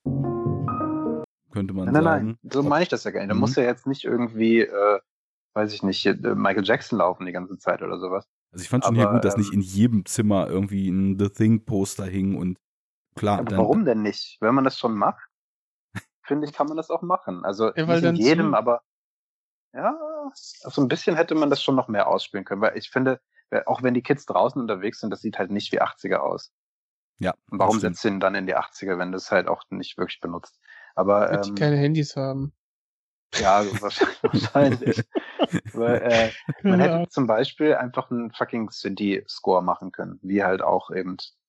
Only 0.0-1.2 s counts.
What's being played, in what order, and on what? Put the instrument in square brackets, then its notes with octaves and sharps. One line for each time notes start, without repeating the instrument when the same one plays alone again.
[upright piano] F#1
F4
D#1
D#6
D#4
A#3